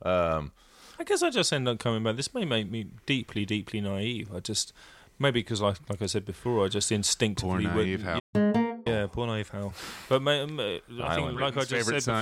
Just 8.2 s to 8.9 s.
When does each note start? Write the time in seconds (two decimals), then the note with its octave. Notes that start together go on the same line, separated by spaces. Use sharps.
8.35 G#3
8.54 A#3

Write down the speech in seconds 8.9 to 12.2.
Yeah, poor naive Hal. But I think, like I just said son.